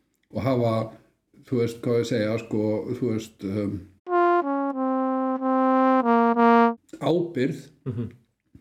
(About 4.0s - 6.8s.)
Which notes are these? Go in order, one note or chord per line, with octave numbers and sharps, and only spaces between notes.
F4
C#4
C4
C4
A#3
A#3